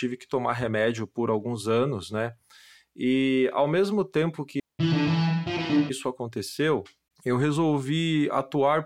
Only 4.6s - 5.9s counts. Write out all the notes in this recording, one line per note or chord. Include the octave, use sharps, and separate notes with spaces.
E3
D3
E3
F3
E3
D3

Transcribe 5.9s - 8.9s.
isso aconteceu, eu resolvi atuar